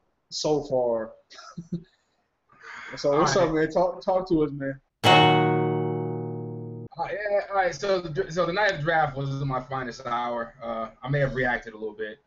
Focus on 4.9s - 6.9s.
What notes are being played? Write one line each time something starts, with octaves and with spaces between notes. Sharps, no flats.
A#2 D#3 F#3 F#4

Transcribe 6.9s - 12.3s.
Uh, yeah, all right. So, the, so the night of the draft was my finest hour. Uh, I may have reacted a little bit.